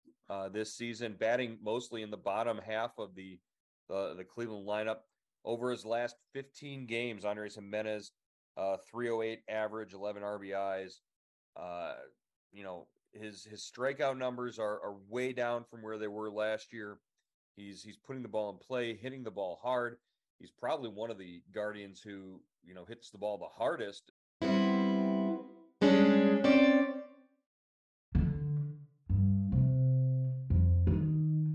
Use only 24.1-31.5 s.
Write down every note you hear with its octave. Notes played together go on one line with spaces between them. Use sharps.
G3 B3 C4 E4
G3 G#3 C#4 D4 G#4
C4 C#4 D5
D3
G2
C3
F2
D#3